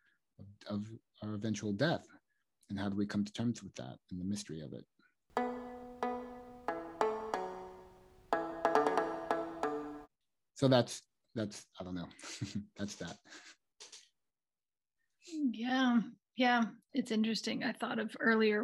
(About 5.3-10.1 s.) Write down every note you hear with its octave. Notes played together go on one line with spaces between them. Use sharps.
B3
B3
E3
A3
F#3
E3
E3
D3
F#3
E3
E3
D3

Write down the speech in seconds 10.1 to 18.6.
So that's, that's, I don't know, that's that. Yeah. Yeah, it's interesting. I thought of earlier